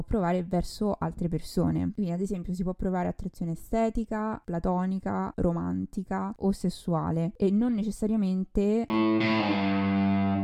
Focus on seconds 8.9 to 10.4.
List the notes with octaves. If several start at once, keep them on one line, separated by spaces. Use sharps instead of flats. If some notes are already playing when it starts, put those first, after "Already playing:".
Already playing: A2
A2
G#2
G2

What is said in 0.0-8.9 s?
provare verso altre persone. Quindi, ad esempio, si può provare attrazione estetica, platonica, romantica o sessuale e non necessariamente